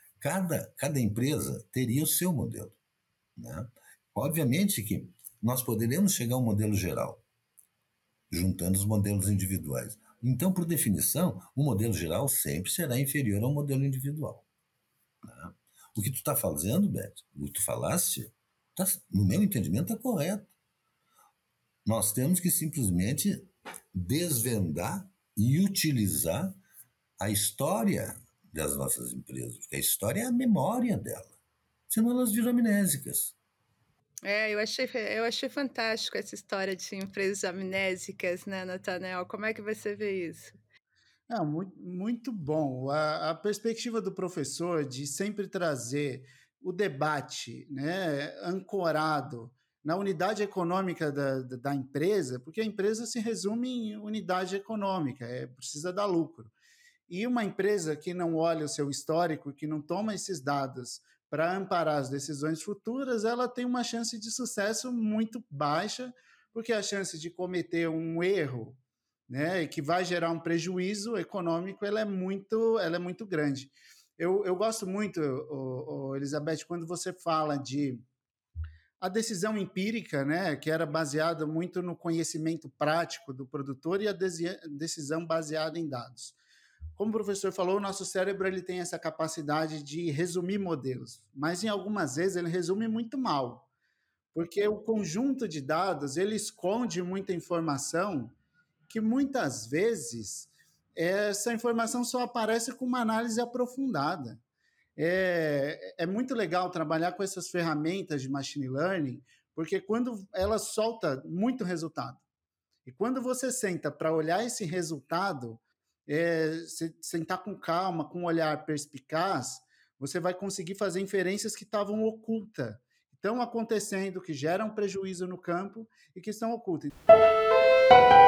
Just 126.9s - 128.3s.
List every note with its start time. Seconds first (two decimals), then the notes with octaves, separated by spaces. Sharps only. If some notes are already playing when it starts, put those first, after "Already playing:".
127.09 A4 E5
127.51 C5
127.91 B4 F#5
128.11 G5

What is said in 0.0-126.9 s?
cada, cada empresa teria o seu modelo. Né? Obviamente que nós poderemos chegar a um modelo geral, juntando os modelos individuais. Então, por definição, o modelo geral sempre será inferior ao modelo individual. Né? O que tu está fazendo, Beto, o que tu falaste, tá, no meu entendimento, está correto. Nós temos que simplesmente desvendar e utilizar a história das nossas empresas, porque a história é a memória dela. Senão elas viram amnésicas. É, eu achei, eu achei fantástico essa história de empresas amnésicas, né, Natanel? Como é que você vê isso? É, muito, muito bom. A, a, perspectiva do professor de sempre trazer o debate né, ancorado na unidade econômica da, da, empresa, porque a empresa se resume em unidade econômica, é, precisa dar lucro. E uma empresa que não olha o seu histórico, que não toma esses dados para amparar as decisões futuras, ela tem uma chance de sucesso muito baixa, porque a chance de cometer um erro, né, que vai gerar um prejuízo econômico, ela é muito, ela é muito grande. Eu, eu gosto muito, o, o Elizabeth, quando você fala de a decisão empírica, né, que era baseada muito no conhecimento prático do produtor e a decisão baseada em dados. Como o professor falou, o nosso cérebro ele tem essa capacidade de resumir modelos, mas em algumas vezes ele resume muito mal, porque o conjunto de dados ele esconde muita informação que muitas vezes essa informação só aparece com uma análise aprofundada. É, é muito legal trabalhar com essas ferramentas de machine learning, porque quando ela solta muito resultado, e quando você senta para olhar esse resultado, é, sentar com calma, com um olhar perspicaz, você vai conseguir fazer inferências que estavam ocultas, estão acontecendo, que geram prejuízo no campo e que estão ocultas.